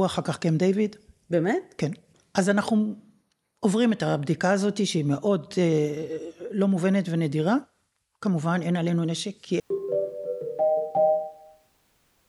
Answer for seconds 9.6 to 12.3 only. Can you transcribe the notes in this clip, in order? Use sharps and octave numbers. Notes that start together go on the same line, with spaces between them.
G4
B4 D5
G4
B4 D5
A#4
D#5 G5
A#4
D#5 G5